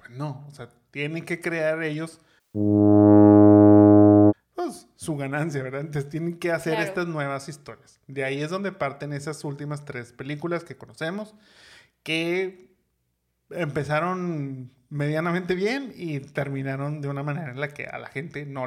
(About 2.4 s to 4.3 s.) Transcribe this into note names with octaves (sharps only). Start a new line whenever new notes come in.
G#2